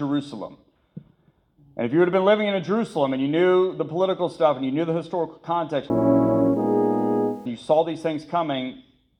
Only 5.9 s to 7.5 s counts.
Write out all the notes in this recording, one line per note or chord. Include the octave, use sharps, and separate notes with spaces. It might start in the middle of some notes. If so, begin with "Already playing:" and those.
Already playing: A#1 A#2 F#3 C#4 E4
A#2 G#3 B3 D#4 G#4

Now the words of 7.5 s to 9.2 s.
and you saw these things coming,